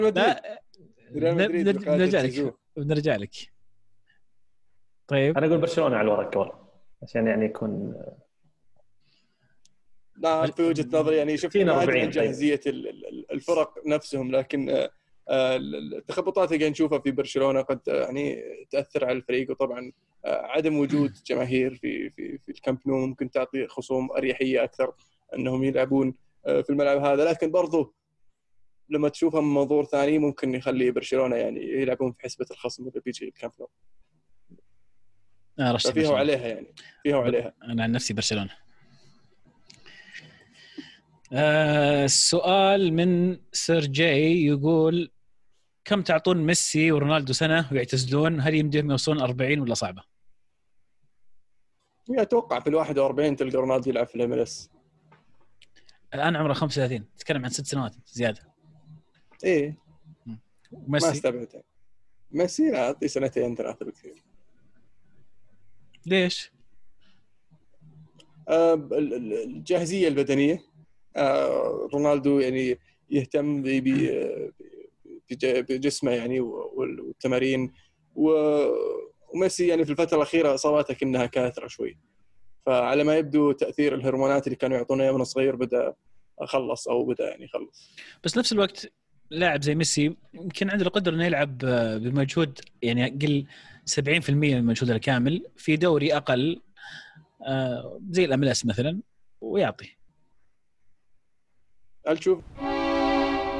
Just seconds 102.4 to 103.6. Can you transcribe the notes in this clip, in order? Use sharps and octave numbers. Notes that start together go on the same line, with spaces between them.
C#4 E4 G4